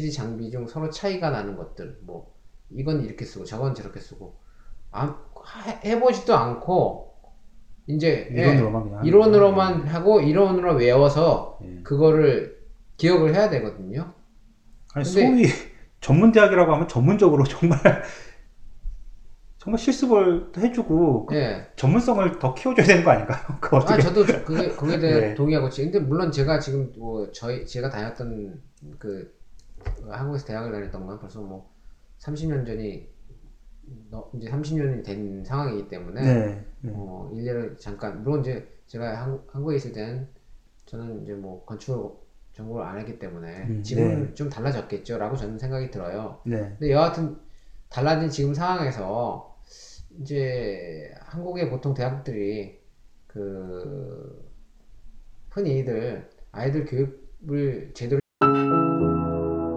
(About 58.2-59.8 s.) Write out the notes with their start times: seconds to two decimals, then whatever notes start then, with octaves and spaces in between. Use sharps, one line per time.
58.41 C#3 E6
58.71 E3
59.00 E2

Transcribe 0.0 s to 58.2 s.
D 장비 중 서로 차이가 나는 것들 뭐 이건 이렇게 쓰고 저건 저렇게 쓰고 아, 해- 해보지도 않고 이제 예, 이론으로만 하는 이론으로만 하고 이론으로 외워서 예. 그거를 기억을 해야 되거든요. 아니 근데- 소위 전문 대학이라고 하면 전문적으로 정말 정말 실습을 해주고 그 예. 전문성을 더 키워줘야 되는 거 아닌가요? 그 아, 어떻게? 저도 저- 그게, 거기에 대해 네. 동의하고 있지. 근데 물론 제가 지금 뭐 저희 제가 다녔던 그 한국에서 대학을 다녔던 건 벌써 뭐 30년 전이 너- 이제 30년이 된 상황이기 때문에 네. 네. 어, 일례를 잠깐 물론 이제 제가 한국, 한국에 있을 때는 저는 이제 뭐 건축 전공을 안 했기 때문에 음, 지금은 좀 달라졌겠죠라고 저는 생각이 들어요. 네. 근데 여하튼 달라진 지금 상황에서 이제 한국의 보통 대학들이 그 흔히들 아이들 교육을 제대로